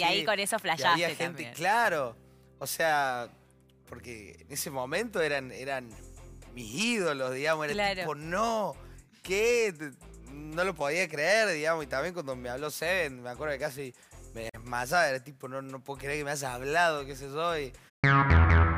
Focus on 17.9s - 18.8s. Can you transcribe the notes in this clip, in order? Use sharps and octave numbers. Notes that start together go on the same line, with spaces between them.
C#3
E2
E2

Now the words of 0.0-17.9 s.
Y ahí con eso Y flashaste había gente, también. claro. O sea, porque en ese momento eran, eran mis ídolos, digamos. Era Claro. tipo, no, ¿qué? No lo podía creer, digamos. Y también cuando me habló Seven, me acuerdo que casi me desmayaba. Era tipo, no, no puedo creer que me hayas hablado, qué sé yo, y